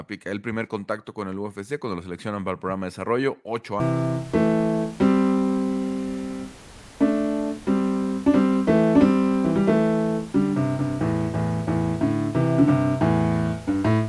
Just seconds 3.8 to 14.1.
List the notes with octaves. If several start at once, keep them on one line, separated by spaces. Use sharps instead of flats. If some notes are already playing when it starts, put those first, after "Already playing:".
Already playing: C3 E3
E3 A3
G3 C4
A3 D4
G3 C4
D4
G3 C4
E3 A3
D4
G3 C4
E3
G3
E3 A3
D3 G3
G2 C3
G2 C3
E2 A2
E2 A2
E2 A2
A2 D3
C3 E3
D3
G2 C3
E2 A2
G2
A2